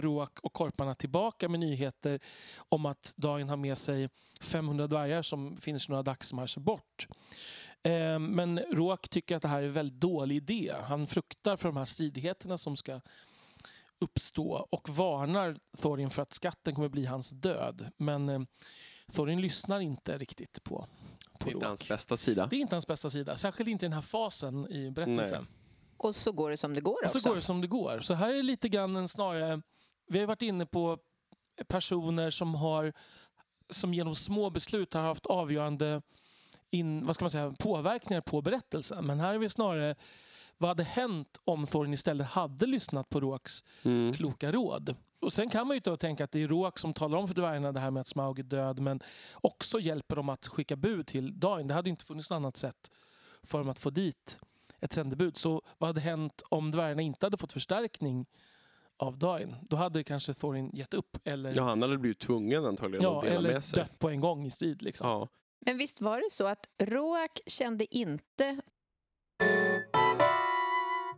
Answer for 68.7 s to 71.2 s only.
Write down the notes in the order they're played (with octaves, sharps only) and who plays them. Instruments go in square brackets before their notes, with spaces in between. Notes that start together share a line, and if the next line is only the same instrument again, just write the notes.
[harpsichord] A2 F#3 G#3 [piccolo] A6
[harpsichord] C2 B2 [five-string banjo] A4 [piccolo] B5
[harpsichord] F4 F#4 [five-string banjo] D5 E5 [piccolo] B5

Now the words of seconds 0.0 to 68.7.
Roak och korparna tillbaka med nyheter om att Dain har med sig 500 dvärgar som finns några dagsmarscher bort. Eh, men Roak tycker att det här är en väldigt dålig idé. Han fruktar för de här stridigheterna som ska uppstå och varnar Thorin för att skatten kommer bli hans död. Men eh, Thorin lyssnar inte riktigt på, på Det är inte hans bästa sida. Det är inte hans bästa sida, särskilt inte i den här fasen i berättelsen. Nej. Och så går det som det går också. Och så går det som det går. Så här är lite grann en snarare... Vi har varit inne på personer som har som genom små beslut har haft avgörande in, vad ska man säga, påverkningar på berättelsen. Men här är vi snarare vad hade hänt om Thorin istället hade lyssnat på Roaks mm. kloka råd? Och Sen kan man ju tänka att det är Roak som talar om för dvärgarna det här med att Smaug är död men också hjälper dem att skicka bud till Dain. Det hade inte funnits något annat sätt för dem att få dit ett sändebud. Så vad hade hänt om dvärgarna inte hade fått förstärkning av Dain? Då hade kanske Thorin gett upp. Eller... Ja, han hade blivit tvungen antagligen ja, att dela eller med sig. dött på en gång i strid. Liksom. Ja. Men visst var det så att Roak kände inte